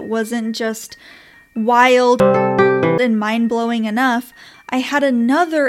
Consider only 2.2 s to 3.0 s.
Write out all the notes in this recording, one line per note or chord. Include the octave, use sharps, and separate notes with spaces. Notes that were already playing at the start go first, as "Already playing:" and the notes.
Already playing: C3 G3 C4
A4
G4
E3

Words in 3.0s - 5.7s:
and mind blowing enough, I had another